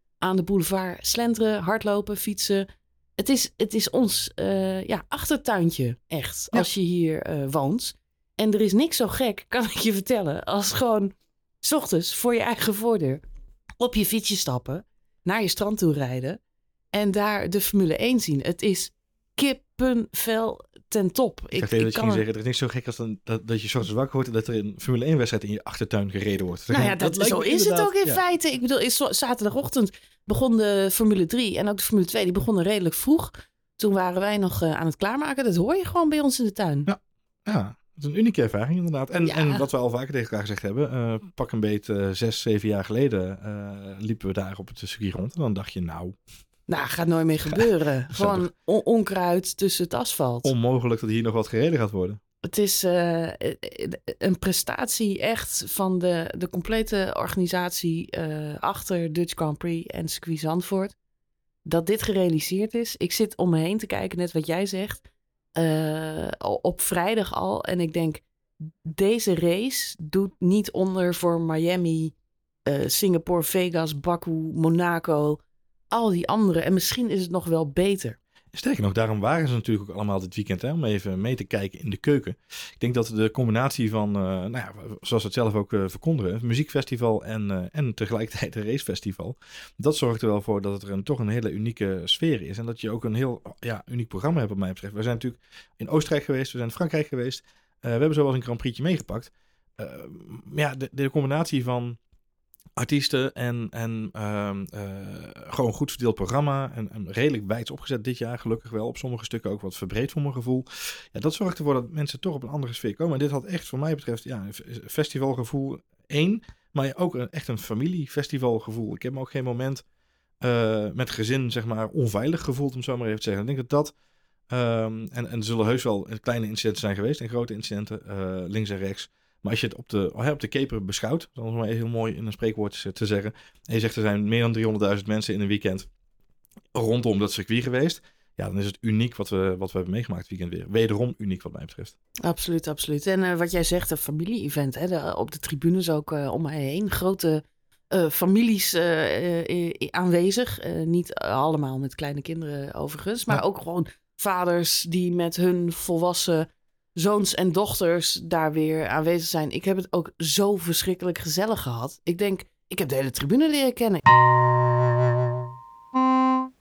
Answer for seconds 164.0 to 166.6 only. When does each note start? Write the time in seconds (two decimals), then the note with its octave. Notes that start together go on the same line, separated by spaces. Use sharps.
164.06 B2 A#5 C6 A#6
165.95 C4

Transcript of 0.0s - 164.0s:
Aan de boulevard slenteren, hardlopen, fietsen. Het is, het is ons eh, ja, achtertuintje, echt, Ja. als je hier eh, woont. En er is niks zo gek, kan ik je vertellen, als gewoon 's ochtends voor je eigen voordeur op je fietsje stappen, naar je strand toe rijden en daar de Formule 1 zien. Het is kippenvel ten top. Ik even dat je kan er- zeggen, er is niks zo gek als dan, dat, dat je 's ochtends wakker wordt en dat er een Formule 1 wedstrijd in je achtertuin gereden wordt. Nou ja, dat, zo is het ook in ja. feite. Ik bedoel, is zaterdagochtend begon de Formule 3 en ook de Formule 2, die begonnen redelijk vroeg. Toen waren wij nog eh, aan het klaarmaken. Dat hoor je gewoon bij ons in de tuin. Ja. Ja, het is een unieke ervaring inderdaad. En, Ja. en wat we al vaker tegen elkaar gezegd hebben, eh, pak een beet eh, zes, zeven jaar geleden eh, liepen we daar op het circuit rond. En dan dacht je, nou, Nou, gaat nooit meer gebeuren. Gewoon on- onkruid tussen het asfalt. onmogelijk dat hier nog wat gereden gaat worden. Het is een prestatie echt van de, de complete organisatie achter Dutch Grand Prix en Circuit Zandvoort. Dat dit gerealiseerd is. Ik zit om me heen te kijken, net wat jij zegt. Eh, op vrijdag al. En ik denk, deze race doet niet onder voor Miami, eh, Singapore, Vegas, Baku, Monaco. Al die andere. En misschien is het nog wel beter. Sterker nog, daarom waren ze natuurlijk ook allemaal dit weekend, hè, om even mee te kijken in de keuken. Ik denk dat de combinatie van, eh, nou ja, zoals ze het zelf ook eh verkondigen, muziekfestival en, eh, en tegelijkertijd een racefestival. Dat zorgt er wel voor dat het er een, toch een hele unieke sfeer is. En dat je ook een heel ja, uniek programma hebt, wat mij betreft. We zijn natuurlijk in Oostenrijk geweest, we zijn in Frankrijk geweest. We hebben zo wel eens een Grand Prix'tje meegepakt. Ja, de, de combinatie van artiesten en, en ehm, eh, gewoon goed verdeeld programma. En, redelijk wijd opgezet dit jaar, gelukkig wel. Op sommige stukken ook wat verbreed voor mijn gevoel. Ja, dat zorgt ervoor dat mensen toch op een andere sfeer komen. En dit had echt, voor mij betreft, ja, festivalgevoel één, maar ook echt een familiefestivalgevoel. Ik heb me ook geen moment uh, met gezin, zeg maar, onveilig gevoeld, om zo maar even te zeggen. Ik denk dat dat, um, en, en er zullen heus wel kleine incidenten zijn geweest en grote incidenten, links en rechts. Maar als je het op de, op de keper beschouwt, dan is het maar heel mooi in een spreekwoord te zeggen. En je zegt er zijn meer dan 300.000 mensen in een weekend rondom dat circuit geweest. Ja, dan is het uniek wat we, wat we hebben meegemaakt het weekend weer. Wederom uniek wat mij betreft. Absoluut, absoluut. En uh, wat jij zegt, een familie-event. Hè, op de tribunes ook uh, om mij heen. Grote uh, families aanwezig. niet allemaal met kleine kinderen overigens. Maar ja. ook gewoon vaders die met hun volwassen zoons en dochters daar weer aanwezig zijn. Ik heb het ook zo verschrikkelijk gezellig gehad. Ik denk, ik heb de hele tribune leren kennen.